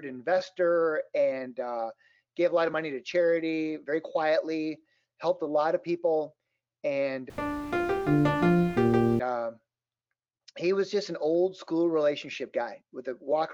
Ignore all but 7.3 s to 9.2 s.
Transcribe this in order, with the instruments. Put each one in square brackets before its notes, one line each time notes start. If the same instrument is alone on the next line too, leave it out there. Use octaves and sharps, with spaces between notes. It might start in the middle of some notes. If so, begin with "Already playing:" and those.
[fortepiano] D4
F4
G4
[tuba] D3 [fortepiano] F4
[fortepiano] D4
[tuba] F3 [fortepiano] F4
[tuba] A#2 [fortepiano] G4
[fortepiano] G4